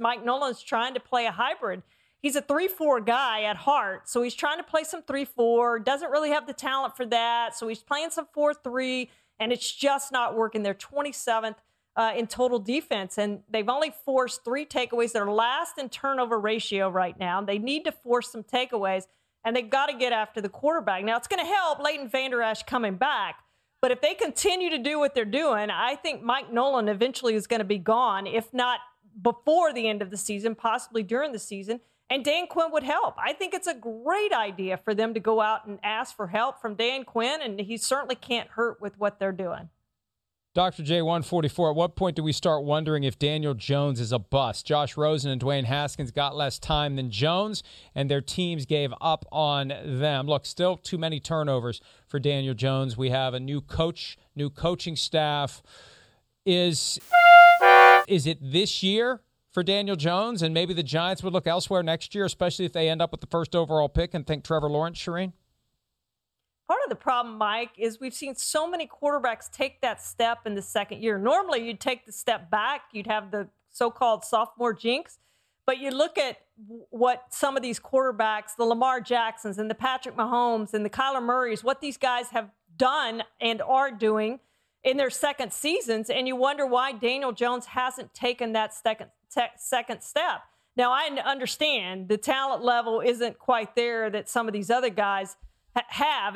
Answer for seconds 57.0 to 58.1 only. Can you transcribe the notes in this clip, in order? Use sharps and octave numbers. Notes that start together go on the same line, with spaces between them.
F5
F#4 B4 C#5 D5 F5 G5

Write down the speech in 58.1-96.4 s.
is it this year for Daniel Jones? And maybe the Giants would look elsewhere next year, especially if they end up with the first overall pick and think Trevor Lawrence, Charean? Part of the problem, Mike, is we've seen so many quarterbacks take that step in the second year. Normally, you'd take the step back, you'd have the so called sophomore jinx. But you look at what some of these quarterbacks, the Lamar Jacksons and the Patrick Mahomes and the Kyler Murrays, what these guys have done and are doing in their second seasons, and you wonder why Daniel Jones hasn't taken that second te- second step. Now I understand the talent level isn't quite there that some of these other guys have,